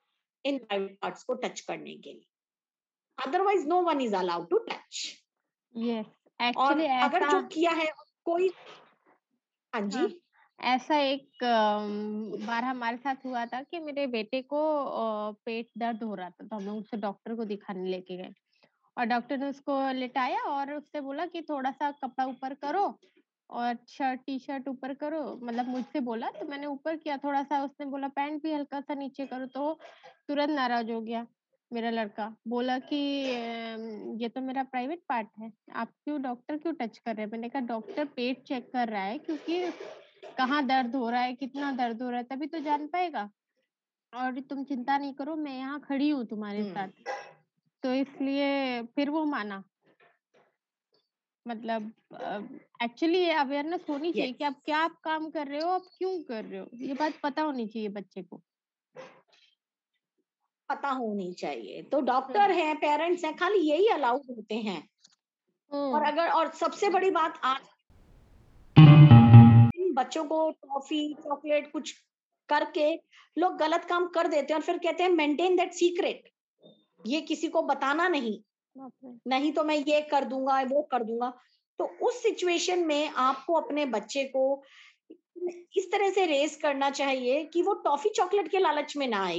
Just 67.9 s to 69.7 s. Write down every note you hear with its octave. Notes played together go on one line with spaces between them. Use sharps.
D#3
D3
A#2
A#2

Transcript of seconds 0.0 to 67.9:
इन प्राइवेट पार्ट्स को टच करने के लिए। Otherwise no one is allowed to touch yes और एक्चुअली अगर ऐसा जो किया है कोई हाँ जी। हाँ। ऐसा एक बार हमारे साथ हुआ था कि मेरे बेटे को पेट दर्द हो रहा था तो हम लोग उसे डॉक्टर को दिखाने लेके गए। और डॉक्टर ने उसको लेटाया और उससे बोला कि थोड़ा सा कपड़ा ऊपर करो और शर्ट टी शर्ट ऊपर करो। मतलब मुझसे बोला तो मैंने ऊपर किया थोड़ा सा उसने बोला पैंट भी हल्का सा नीचे करो तो तुरंत नाराज़ हो गया। मेरा लड़का बोला कि ये तो मेरा प्राइवेट पार्ट है। आप क्यों डॉक्टर क्यों टच कर रहे हैं? मैंने कहा डॉक्टर पेट चेक कर रहा है क्योंकि कहाँ दर्द हो रहा है कितना दर्द हो रहा है तभी तो जान पाएगा। और तुम चिंता नहीं करो मैं यहाँ खड़ी हूँ तुम्हारे हम्म। साथ। तो इसलिए फिर वो माना। मतलब एक्चुअली ये अवेयरनेस होनी चाहिए कि आप क्या आप काम कर रहे हो आप क्यों कर रहे हो? ये बात पता होनी चाहिए बच्चे को। पता होनी चाहिए। तो डॉक्टर हैं पेरेंट्स हैं खाली यही अलाउड होते हैं। और हम्म, अगर और सबसे बड़ी बात आज